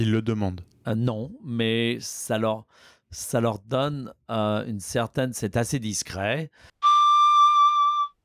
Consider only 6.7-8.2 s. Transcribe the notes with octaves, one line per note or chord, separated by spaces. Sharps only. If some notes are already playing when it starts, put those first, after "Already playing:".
D6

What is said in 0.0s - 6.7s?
Ils le demandent. Euh, non, mais ça leur, ça leur donne une certaine. C'est assez discret